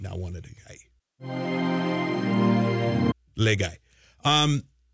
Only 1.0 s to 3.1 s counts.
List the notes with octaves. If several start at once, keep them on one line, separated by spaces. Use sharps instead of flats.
C3 F3 C4 D#4 C6
A#2 G3 A#3 F4
F2 C3 D#3 A#3 C6